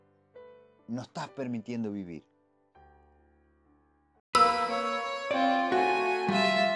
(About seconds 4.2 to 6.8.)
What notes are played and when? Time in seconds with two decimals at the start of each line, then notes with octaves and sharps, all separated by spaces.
4.35 A#3 B4 E6
4.70 C#5
5.31 C4 F4 D5
5.72 A3 F#4 G#5
6.28 G3 F4 E5